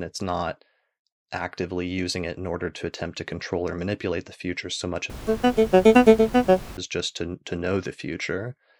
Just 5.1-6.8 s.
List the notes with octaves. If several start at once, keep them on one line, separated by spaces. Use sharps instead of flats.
A3
B3
A3
F#3
A3
B3
A3
A3
B3
F#3